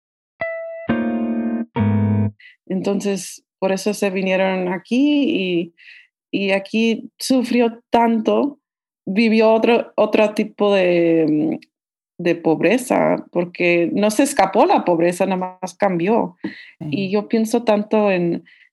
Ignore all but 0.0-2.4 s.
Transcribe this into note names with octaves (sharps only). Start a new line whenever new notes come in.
E5
A3 A#3 D#4 F4 C5 C#5
G#2 B2 G#3 A3 B3 A#4